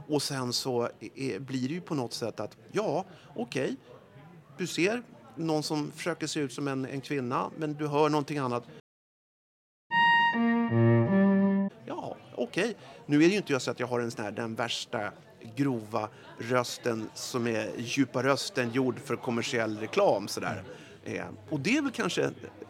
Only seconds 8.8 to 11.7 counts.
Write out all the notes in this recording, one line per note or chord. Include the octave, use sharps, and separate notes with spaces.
A#5
A#3
A#2
G3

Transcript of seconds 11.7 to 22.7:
Ja, okej. Nu är det ju inte jag så att jag har en sån här, den värsta grova rösten som är djupa rösten gjord för kommersiell reklam sådär. Eh, och det är väl kanske